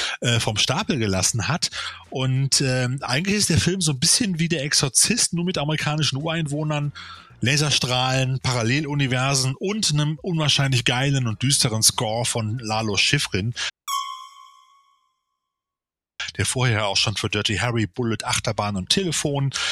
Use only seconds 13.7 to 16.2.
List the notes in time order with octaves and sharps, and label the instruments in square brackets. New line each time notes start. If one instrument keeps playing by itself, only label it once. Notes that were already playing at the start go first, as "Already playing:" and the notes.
[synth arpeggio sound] C6 C#6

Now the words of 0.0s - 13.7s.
äh, vom Stapel gelassen hat. Und äh, eigentlich ist der Film so ein bisschen wie der Exorzist, nur mit amerikanischen Ureinwohnern Laserstrahlen, Paralleluniversen und einem unwahrscheinlich geilen und düsteren Score von Lalo Schifrin,